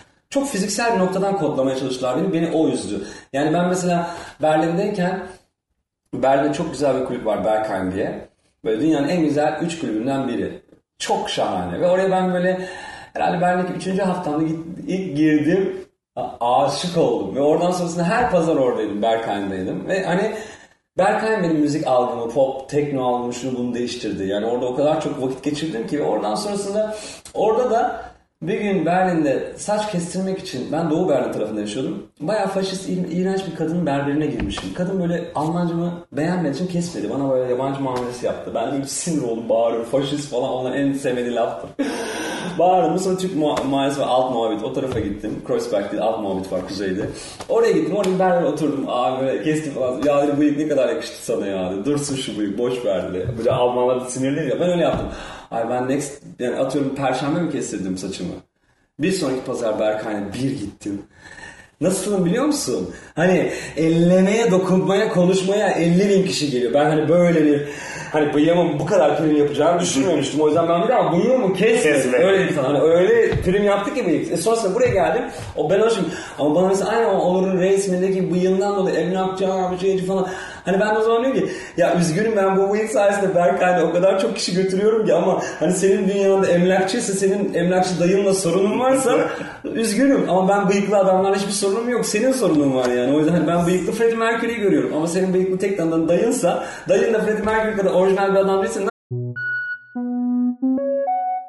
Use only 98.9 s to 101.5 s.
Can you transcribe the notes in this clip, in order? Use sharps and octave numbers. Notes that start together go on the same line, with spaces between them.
B2
F#6
B3
C4
C#5
F#5